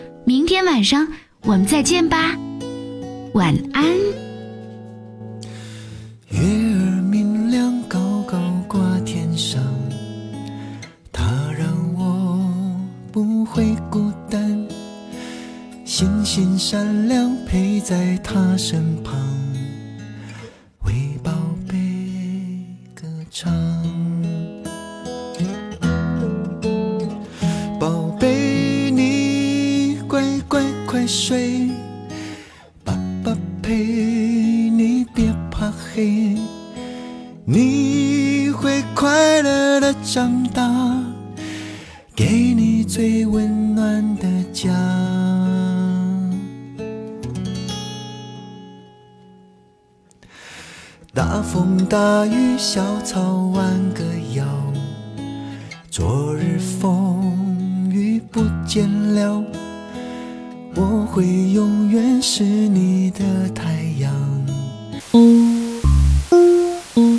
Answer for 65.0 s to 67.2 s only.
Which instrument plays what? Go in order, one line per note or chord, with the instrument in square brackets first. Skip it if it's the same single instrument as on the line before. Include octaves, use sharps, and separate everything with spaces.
[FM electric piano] A#3
C#2
F4
A#3